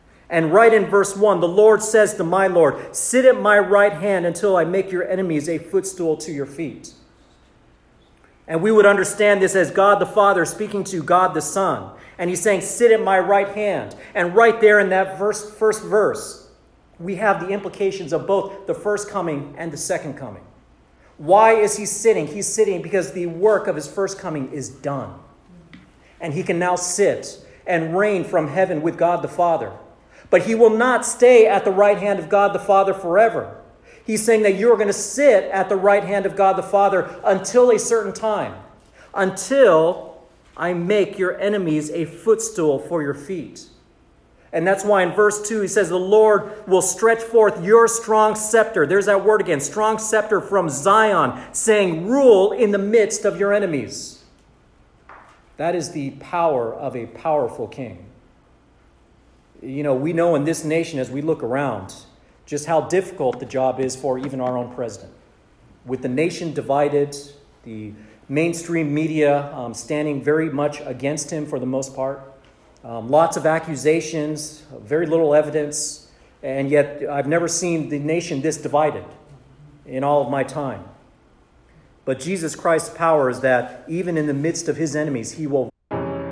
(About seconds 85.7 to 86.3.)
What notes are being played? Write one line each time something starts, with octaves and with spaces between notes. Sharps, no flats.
F2 C3 E3 G#3 C#4